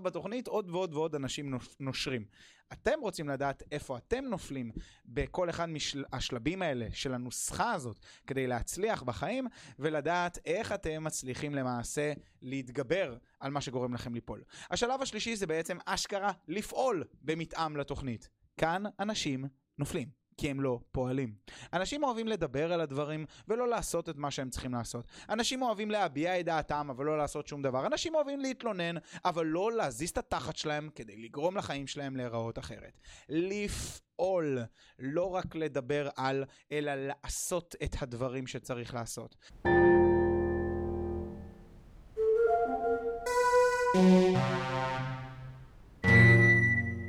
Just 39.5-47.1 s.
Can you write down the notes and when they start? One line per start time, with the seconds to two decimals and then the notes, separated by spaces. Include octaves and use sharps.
39.64 E1 F3 G5 A#5 A6
42.17 A4
42.35 A#4
42.48 F5
42.67 C4
42.82 A#4
43.26 B4
43.94 F#3
44.35 C3
46.04 F#2 A#2 B6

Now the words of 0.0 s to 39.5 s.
בתוכנית עוד ועוד ועוד אנשים נושרים. אתם רוצים לדעת איפה אתם נופלים בכל אחד מהשלבים האלה של הנוסחה הזאת, כדי להצליח בחיים, ולדעת איך אתם מצליחים למעשה להתגבר על מה שגורם לכם ליפול. השלב השלישי זה בעצם אשכרה לפעול במתאם לתוכנית. כאן אנשים נופלים. כי הם לא פועלים. אנשים אוהבים לדבר על הדברים ולא לעשות את מה שהם צריכים לעשות. אנשים אוהבים להביע את דעתם אבל לא לעשות שום דבר. אנשים אוהבים להתלונן אבל לא להזיז את התחת שלהם כדי לגרום לחיים שלהם להיראות אחרת. לפעול, לא רק לדבר על, אלא לעשות את הדברים שצריך לעשות.